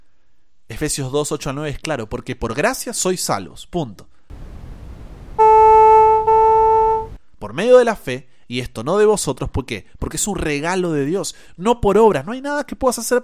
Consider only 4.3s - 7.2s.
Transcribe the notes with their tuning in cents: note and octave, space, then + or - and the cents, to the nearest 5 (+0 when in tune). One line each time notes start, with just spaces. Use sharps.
A4 -10
A4 +10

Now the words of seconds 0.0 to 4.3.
Efesios 2, 8 a 9 es claro, porque por gracia sois salvos, punto.